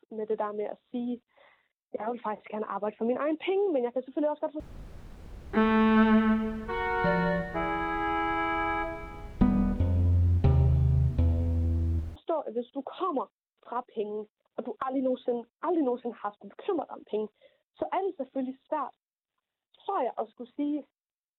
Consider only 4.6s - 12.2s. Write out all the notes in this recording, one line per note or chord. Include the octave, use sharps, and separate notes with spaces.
A3
F#4 A#4
F3 D5
E4 G#4
E1 G3 B3
F2
D#2 C3
E2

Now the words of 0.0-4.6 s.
med det der med at sige, jeg vil faktisk gerne arbejde for min egen penge, men jeg kan selvfølgelig også godt